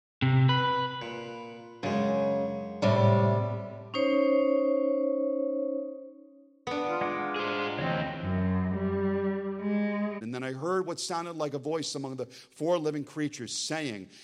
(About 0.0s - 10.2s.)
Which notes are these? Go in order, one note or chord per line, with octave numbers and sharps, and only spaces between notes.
C3
B4
A#2
F#2 C#3 G#3
A2 C3 G3
C#4 D#4 C5 C#5
B3 D4
F4
G#3 F#5 D6
G#4 C5
D2 E3 C4 C#5 D#5
F#2
G3
G#3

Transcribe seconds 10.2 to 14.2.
And then I heard what sounded like a voice among the four living creatures saying,